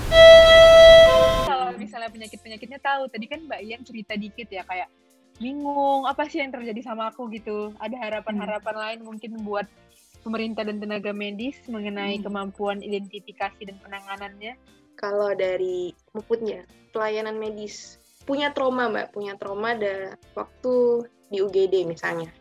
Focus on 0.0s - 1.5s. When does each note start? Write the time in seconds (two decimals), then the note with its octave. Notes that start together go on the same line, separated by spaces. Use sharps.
0.12 E5
0.44 E5
1.08 C5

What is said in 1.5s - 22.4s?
kalau misalnya penyakit-penyakitnya tahu tadi kan Mbak Ian cerita dikit ya kayak bingung apa sih yang terjadi sama aku gitu. Ada harapan-harapan hmm. lain mungkin buat pemerintah dan tenaga medis mengenai hmm. kemampuan identifikasi dan penanganannya? Kalau dari puputnya, pelayanan medis punya trauma mbak. Punya trauma ada waktu di UGD misalnya.